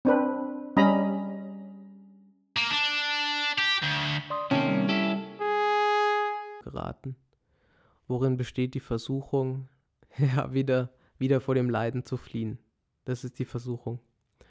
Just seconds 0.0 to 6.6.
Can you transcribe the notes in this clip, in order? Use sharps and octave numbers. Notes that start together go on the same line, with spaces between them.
C4 D4 B4
G3 C#4 D#5 A#5 B5
A#3
D4
G4
D2
D5 C6 D#6
C3 D#3 A#3 C#4 G5 A5
G3
E4 G4 A4
G#4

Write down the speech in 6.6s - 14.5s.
geraten. Worin besteht die Versuchung? Ja, wieder, wieder vor dem Leiden zu fliehen. Das ist die Versuchung.